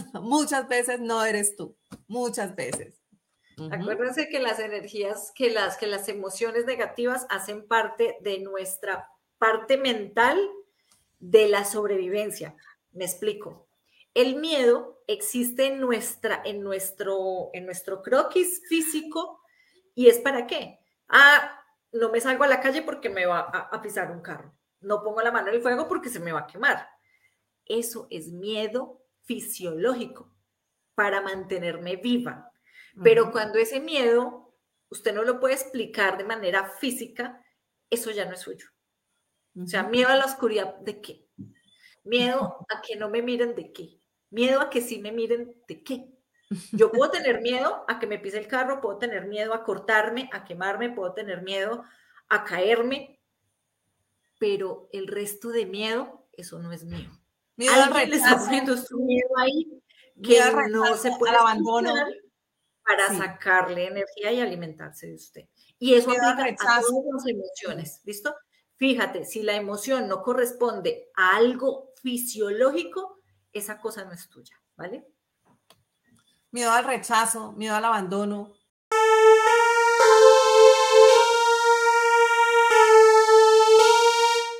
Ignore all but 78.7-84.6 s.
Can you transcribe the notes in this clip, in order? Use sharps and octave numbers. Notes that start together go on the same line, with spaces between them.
A4
A#4
A4 C5
A#4
A4
A#4